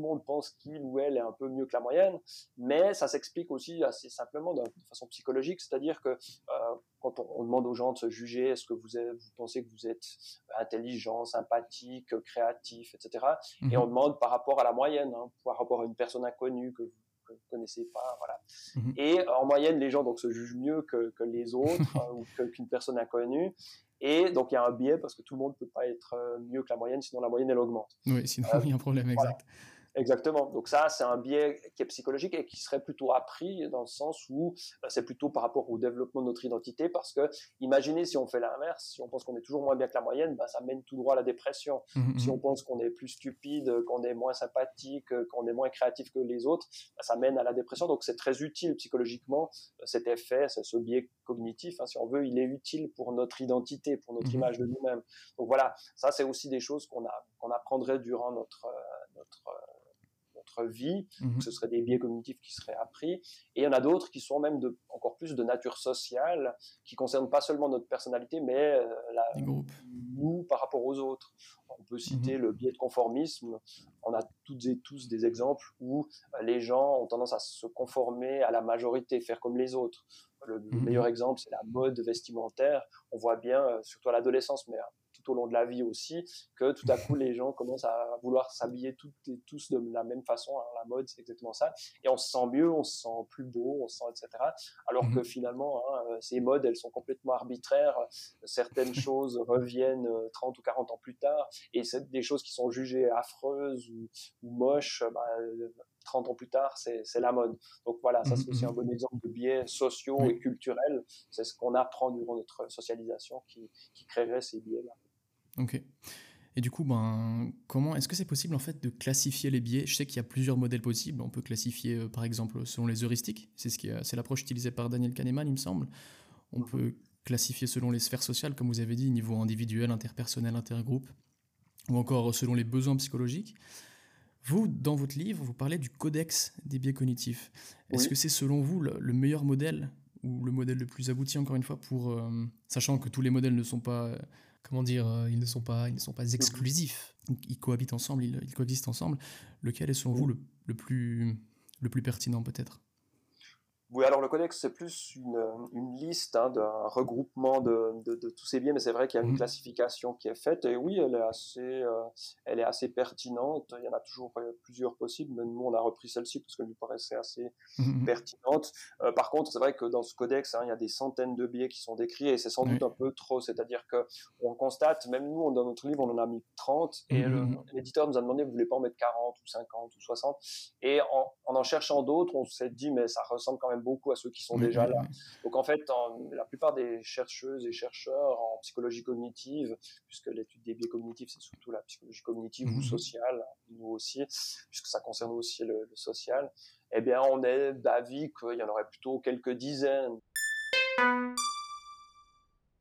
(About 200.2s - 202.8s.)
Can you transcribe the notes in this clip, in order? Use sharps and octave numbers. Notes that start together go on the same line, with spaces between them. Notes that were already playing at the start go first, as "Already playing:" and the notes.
A6
C5
B3
D6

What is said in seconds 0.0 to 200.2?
le monde pense qu'il ou elle est un peu mieux que la moyenne, mais ça s'explique aussi assez simplement de façon psychologique, c'est-à-dire que euh, quand on, demande aux gens de se juger, est-ce que vous, êtes, vous pensez que vous êtes intelligent, sympathique, créatif, etc. Et mhm. on demande par rapport à la moyenne, hein, par rapport à une personne inconnue que vous que vous connaissez pas, voilà. Mhm. Et en moyenne, les gens donc se jugent mieux que, que les autres hein, ou qu'une personne inconnue. Et donc, il y a un biais parce que tout le monde ne peut pas être euh, mieux que la moyenne, sinon la moyenne, elle augmente. Oui, sinon il y a un problème, exact. Exactement. Donc ça, c'est un biais qui est psychologique et qui serait plutôt appris dans le sens où euh, c'est plutôt par rapport au développement de notre identité parce que imaginez si on fait l'inverse, si on pense qu'on est toujours moins bien que la moyenne, bah, ça mène tout droit à la dépression. Mmh, mmh, si on mmh. pense qu'on est plus stupide, qu'on est moins sympathique, qu'on est moins créatif que les autres, bah, ça mène à la dépression. Donc c'est très utile psychologiquement euh, cet effet, ce biais cognitif, hein, si on veut, il est utile pour notre identité, pour notre image de nous-mêmes. Donc voilà, ça c'est aussi des choses qu'on qu'on apprendrait durant notre, euh, notre vie. Mmh ce seraient des biais cognitifs qui seraient appris. Et il y en a d'autres qui sont même de, encore plus de nature sociale, qui concernent pas seulement notre personnalité, mais euh, la, nous par rapport aux autres. On peut citer mmh le biais de conformisme. On a toutes et tous des exemples où euh, les gens ont tendance à se conformer à la majorité, faire comme les autres. Le, mmh meilleur exemple, c'est la mode vestimentaire. On voit bien, euh, surtout à l'adolescence, mais au long de la vie aussi, que tout à coup les gens commencent à vouloir s'habiller toutes et tous de la même façon. la mode, c'est exactement ça. Et on se sent mieux, on se sent plus beau, on se sent, etc. Alors que mhm. finalement, hein, euh, ces modes, elles sont complètement arbitraires. Certaines choses reviennent 30 euh, ou 40 ans plus tard, et c'est des choses qui sont jugées affreuses ou, moches. 30 bah, ans plus tard, c'est la mode. Donc voilà, ça c'est aussi mhm. un bon exemple de biais sociaux et culturels. C'est ce qu'on apprend durant notre socialisation qui, qui créerait ces biais-là. Ok. Et du coup, ben, comment est-ce que c'est possible en fait de classifier les biais Je sais qu'il y a plusieurs modèles possibles. On peut classifier, euh, par exemple, selon les heuristiques. C'est ce qui, c'est l'approche utilisée par Daniel Kahneman, il me semble. On peut classifier selon les sphères sociales, comme vous avez dit, niveau individuel, interpersonnel, intergroupe, ou encore selon les besoins psychologiques. Vous, dans votre livre, vous parlez du codex des biais cognitifs. Est-ce que c'est selon vous le, meilleur modèle ou le modèle le plus abouti, encore une fois, pour euh, sachant que tous les modèles ne sont pas comment dire, euh, ils ne sont pas, ils ne sont pas exclusifs. Ils cohabitent ensemble, ils, coexistent ensemble. Lequel est selon vous le, le plus, le plus pertinent peut-être? Oui, alors le codex, c'est plus une, une liste hein, d'un regroupement de, de, de, tous ces biens, mais c'est vrai qu'il y a une mmh. classification qui est faite, et oui, elle est assez, euh, elle est assez pertinente. Il y en a toujours euh, plusieurs possibles, mais nous, on a repris celle-ci parce qu'elle nous paraissait assez mmh, mmh. pertinente. Euh, par contre, c'est vrai que dans ce codex, hein, il y a des centaines de biais qui sont décrits, et c'est sans doute un peu trop, c'est-à-dire que on constate, même nous, dans notre livre, on en a mis 30, et l'éditeur nous a demandé, vous voulez pas en mettre 40 ou 50 ou 60, et en en, en cherchant d'autres, on s'est dit, mais ça ressemble quand même beaucoup à ceux qui sont déjà là. Donc en fait, la plupart des chercheuses et chercheurs en psychologie cognitive, puisque l'étude des biais cognitifs, c'est surtout la psychologie cognitive ou mhm. sociale, nous aussi, puisque ça concerne aussi le, social, eh bien, on est d'avis qu'il y en aurait plutôt quelques dizaines.